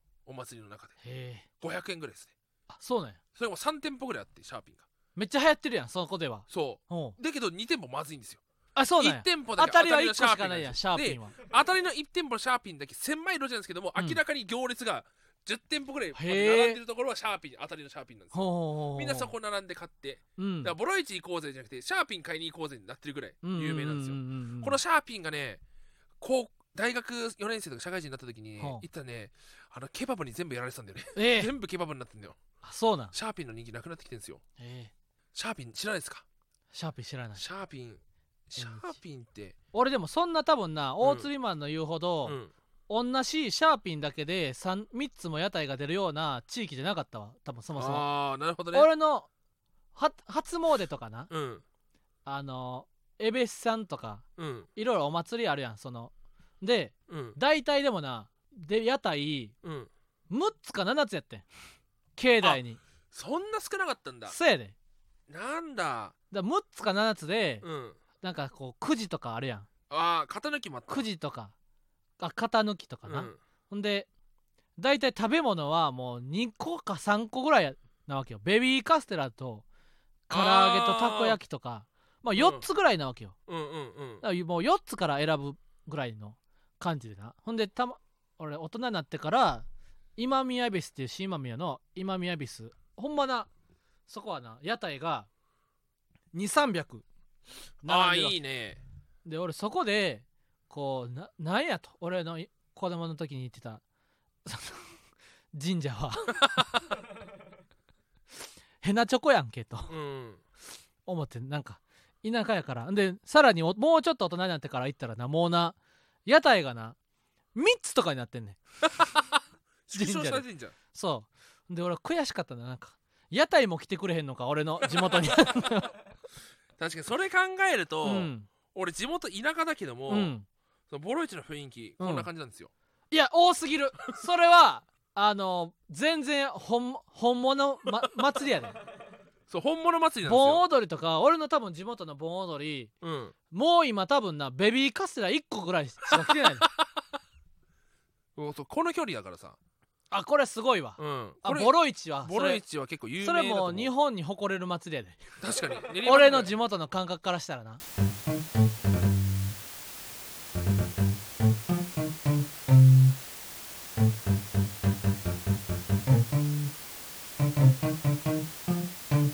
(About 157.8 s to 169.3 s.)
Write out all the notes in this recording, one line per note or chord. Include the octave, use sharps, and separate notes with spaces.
G2
D#3
A2
G2
F2
G2
F2
G2
F2
G2
A2
F3
D#3
D3
C3
A2
G2
G2
G2
G2
F2
G2
F2
G2
C3
A#2
D3
D3
D3
C3
D#3
D3
D#3
F3
D3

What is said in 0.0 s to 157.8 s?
お祭りの中で。へえ。500円ぐらいですね。あそうなんや。それも3店舗ぐらいあってシャーピンが。めっちゃ流行ってるやんそこでは。そう。だけど2店舗まずいんですよ あそうなんや。1店舗だけ当たりは1個しかないやんシャーピンでは。当たりの1店舗のシャーピンだけ狭い路地なんですけども、うん明らかに行列が 10店舗ぐらい並んでるところはシャーピン当たりのシャーピンなんですよ。ほうほうほうほう。みんなそこ並んで買ってうん。だからボロ市行こうぜじゃなくてシャーピン買いに行こうぜになってるぐらい有名なんですよ、このシャーピンがね こう大学4年生とか社会人になった時に、はあ行ったらね あのケバブに全部やられてたんだよね。ええ。全部ケバブになってんだよ。あそうなん。シャーピンの人気なくなってきてるんですよ。ええ。シャーピン知らないですか？シャーピン知らない。シャーピンシャーピンって。俺でもそんな多分な大釣りマンの言うほど、うん。同じシャーピンだけで 3, 3つも屋台が出るような地域じゃなかったわ。多分そもそも、ああなるほどね。俺のは初詣とかな。うん。あのエベスさんとかうん。いろいろお祭りあるやんその。でうん。大体でもなで屋台うん。6つか7つやってん。境内に。そんな少なかったんだ。そうやで。なんだ。だ6つか7つで、うんなんかこうくじとかあるやん。ああ型抜きもあった。くじとか。あ型抜きとかな、うん。ほんで 大体食べ物はもう2個か3個ぐらい なわけよ。ベビーカステラと唐揚げとたこ焼きとか。まあ4つぐらいなわけよ、うんうんうん。だからもう4つから選ぶぐらいの 感じでな。ほんでたま俺大人になってから今宮恵比寿っていう新今宮の今宮恵比寿ほんまなそこはな屋台が2300ああいいね。で俺そこでこうななんやと俺のい子供の時に言ってた。神社は。へなチョコやんけと。うん。思ってなんか田舎やから。でさらにおもうちょっと大人になってから行ったらなもうな屋台がな 3つとかになってんねん。縮小されてんじゃんそう。で俺悔しかったななんか。屋台も来てくれへんのか俺の地元に確かにそれ考えると、うん。俺地元田舎だけども、うん。そのボロ市の雰囲気こんな感じなんですよ、いや多すぎる。それは あの全然本本物、ま、祭りやで そう本物祭りなんです盆よ、踊りとか俺の多分地元の盆踊りうん、もう今多分なベビーカステラ1個ぐらいしか来てない の そうこの距離だからさ、あこれすごいわ。うん、あボロ市はボロ市は結構有名それもう日本に誇れる祭りやで。確かに。俺の地元の感覚からしたらな。